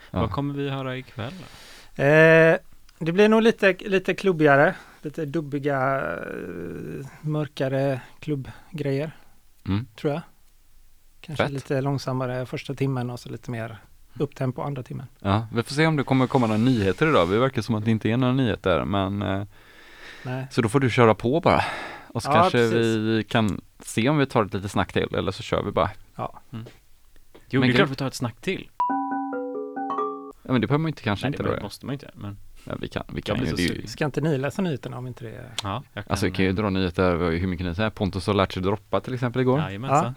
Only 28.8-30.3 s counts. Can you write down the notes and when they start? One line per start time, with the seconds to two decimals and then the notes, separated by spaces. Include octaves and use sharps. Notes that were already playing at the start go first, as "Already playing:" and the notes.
Already playing: B5
28.90 C#4
29.11 C#4
29.33 B4
29.55 G#4
29.76 C#4
29.90 C#6
29.98 G#4 D6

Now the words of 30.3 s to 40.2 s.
Ja, men det behöver man inte kanske Nej, inte det då. måste man inte. Men Ja, vi kan, vi kan ju, ju. Ska inte ni läsa nyheterna om inte det är... ja, jag kan. Alltså vi kan ju dra nyheter, ju hur mycket nyheter, Pontus har lärt sig droppa till exempel igår. Jajamensan.